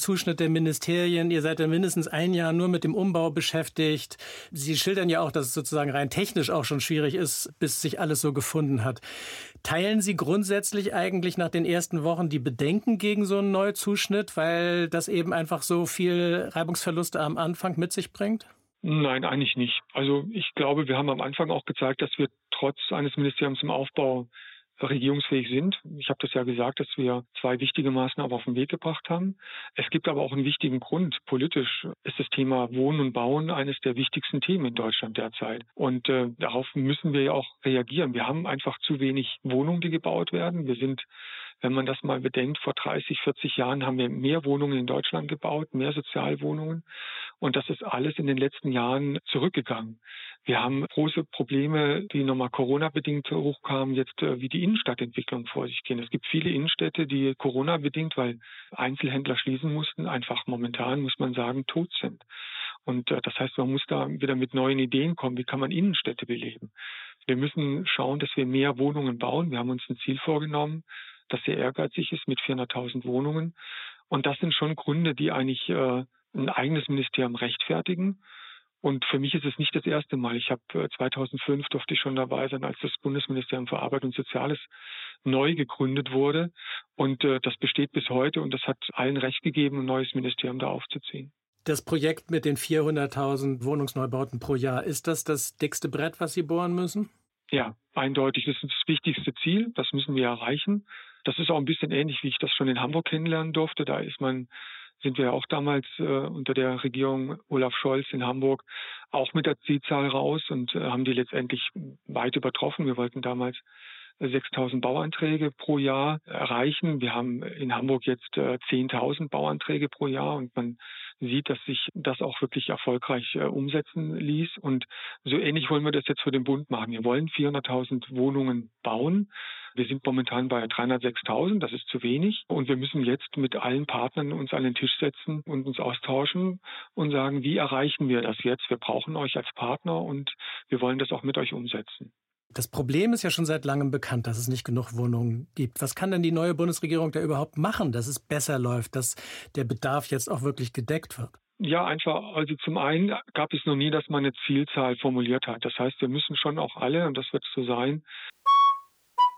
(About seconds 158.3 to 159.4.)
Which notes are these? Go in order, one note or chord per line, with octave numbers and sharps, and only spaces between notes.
C#6
B5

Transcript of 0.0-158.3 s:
Zuschnitt der Ministerien. Ihr seid ja mindestens ein Jahr nur mit dem Umbau beschäftigt. Sie schildern ja auch, dass es sozusagen rein technisch auch schon schwierig ist, bis sich alles so gefunden hat. Teilen Sie grundsätzlich eigentlich nach den ersten Wochen die Bedenken gegen so einen Neuzuschnitt, weil das eben einfach so viel Reibungsverluste am Anfang mit sich bringt? Nein, eigentlich nicht. Also ich glaube, wir haben am Anfang auch gezeigt, dass wir trotz eines Ministeriums im Aufbau regierungsfähig sind. Ich habe das ja gesagt, dass wir zwei wichtige Maßnahmen auf den Weg gebracht haben. Es gibt aber auch einen wichtigen Grund. Politisch ist das Thema Wohnen und Bauen eines der wichtigsten Themen in Deutschland derzeit. Und äh, darauf müssen wir ja auch reagieren. Wir haben einfach zu wenig Wohnungen, die gebaut werden. Wir sind wenn man das mal bedenkt, vor 30, 40 Jahren haben wir mehr Wohnungen in Deutschland gebaut, mehr Sozialwohnungen. Und das ist alles in den letzten Jahren zurückgegangen. Wir haben große Probleme, die nochmal Corona-bedingt hochkamen, jetzt äh, wie die Innenstadtentwicklung vor sich gehen. Es gibt viele Innenstädte, die Corona-bedingt, weil Einzelhändler schließen mussten, einfach momentan, muss man sagen, tot sind. Und äh, das heißt, man muss da wieder mit neuen Ideen kommen. Wie kann man Innenstädte beleben? Wir müssen schauen, dass wir mehr Wohnungen bauen. Wir haben uns ein Ziel vorgenommen, das sehr ehrgeizig ist mit 400.000 Wohnungen. Und das sind schon Gründe, die eigentlich äh, ein eigenes Ministerium rechtfertigen. Und für mich ist es nicht das erste Mal. Ich habe äh, 2005 durfte ich schon dabei sein, als das Bundesministerium für Arbeit und Soziales neu gegründet wurde. Und äh, das besteht bis heute und das hat allen Recht gegeben, ein neues Ministerium da aufzuziehen. Das Projekt mit den 400.000 Wohnungsneubauten pro Jahr, ist das das dickste Brett, was Sie bohren müssen? Ja, eindeutig. Das ist das wichtigste Ziel. Das müssen wir erreichen. Das ist auch ein bisschen ähnlich, wie ich das schon in Hamburg kennenlernen durfte. Da ist man, sind wir auch damals äh, unter der Regierung Olaf Scholz in Hamburg auch mit der Zielzahl raus und äh, haben die letztendlich weit übertroffen. Wir wollten damals 6000 Bauanträge pro Jahr erreichen. Wir haben in Hamburg jetzt äh, 10.000 Bauanträge pro Jahr und man sieht, dass sich das auch wirklich erfolgreich äh, umsetzen ließ. Und so ähnlich wollen wir das jetzt für den Bund machen. Wir wollen 400.000 Wohnungen bauen. Wir sind momentan bei 306.000, das ist zu wenig. Und wir müssen jetzt mit allen Partnern uns an den Tisch setzen und uns austauschen und sagen, wie erreichen wir das jetzt? Wir brauchen euch als Partner und wir wollen das auch mit euch umsetzen. Das Problem ist ja schon seit langem bekannt, dass es nicht genug Wohnungen gibt. Was kann denn die neue Bundesregierung da überhaupt machen, dass es besser läuft, dass der Bedarf jetzt auch wirklich gedeckt wird? Ja, einfach, also zum einen gab es noch nie, dass man eine Zielzahl formuliert hat. Das heißt, wir müssen schon auch alle, und das wird so sein,